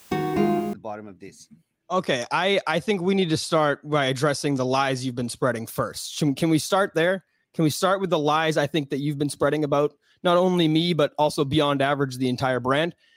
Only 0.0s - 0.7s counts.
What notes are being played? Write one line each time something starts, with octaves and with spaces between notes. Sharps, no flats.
D#3 F#4
G#3 F4